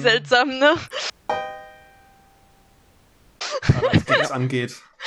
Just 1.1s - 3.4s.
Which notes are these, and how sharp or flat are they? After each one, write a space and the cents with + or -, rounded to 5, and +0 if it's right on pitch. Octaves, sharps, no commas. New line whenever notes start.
B4 +45 D#5 -5 G5 +0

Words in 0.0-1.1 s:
seltsam, ne?